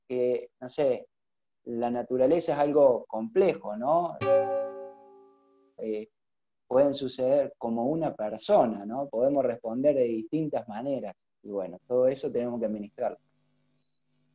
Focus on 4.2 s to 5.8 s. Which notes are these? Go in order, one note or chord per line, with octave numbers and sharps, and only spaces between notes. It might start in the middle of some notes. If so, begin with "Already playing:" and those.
C#4 G4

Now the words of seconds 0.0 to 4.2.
no sé, la naturaleza es algo complejo, ¿no?